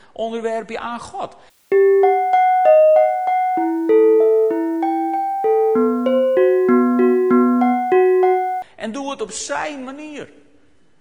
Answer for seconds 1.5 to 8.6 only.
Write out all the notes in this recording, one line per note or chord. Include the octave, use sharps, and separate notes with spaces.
G4
F#5
F#5
D#5
F#5
F#5
E4
A4
E5
E4
G5
G5
A4
B3
C5
F#4
B3
F#4
B3
F#5
F#4
F#5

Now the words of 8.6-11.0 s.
En doe het op zijn manier.